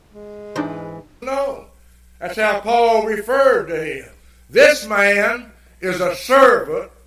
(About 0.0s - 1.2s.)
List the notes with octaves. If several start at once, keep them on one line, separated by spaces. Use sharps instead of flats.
G#3
G#2 E3 D4 D#4 C5